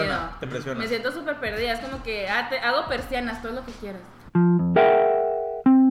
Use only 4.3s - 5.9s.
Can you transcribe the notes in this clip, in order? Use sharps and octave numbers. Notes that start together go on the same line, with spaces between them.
F3
F2
G#4 A#4 E5 F#5 G5
C4